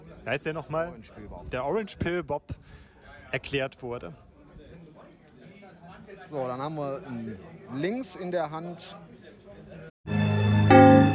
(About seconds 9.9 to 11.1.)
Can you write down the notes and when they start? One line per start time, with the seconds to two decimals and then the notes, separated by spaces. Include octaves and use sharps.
10.04 D#2 G#2 A5
10.70 A#3 C#4 F#4 C5 G5